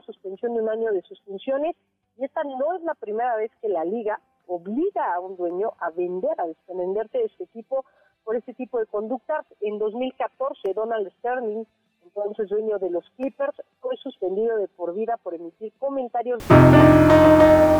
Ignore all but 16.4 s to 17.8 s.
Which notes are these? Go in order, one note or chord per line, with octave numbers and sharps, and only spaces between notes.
F2 C3 F3 D#4
D4
D#4
D#4
D#4
D#4